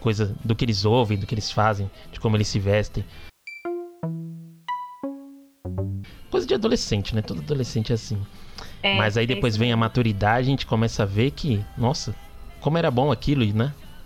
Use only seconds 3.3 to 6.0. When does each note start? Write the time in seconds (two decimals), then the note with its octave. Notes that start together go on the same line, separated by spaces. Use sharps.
3.47 D7
3.65 F4
4.03 E3
4.68 B5
5.03 C#4
5.65 F#2
5.78 G2